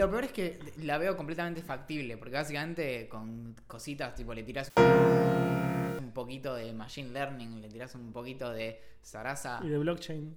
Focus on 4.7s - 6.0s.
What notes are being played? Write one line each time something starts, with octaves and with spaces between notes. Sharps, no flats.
C#2 C3 F3 A#4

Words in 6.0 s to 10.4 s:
un poquito de machine learning, le tiras un poquito de Sarasa Y de blockchain.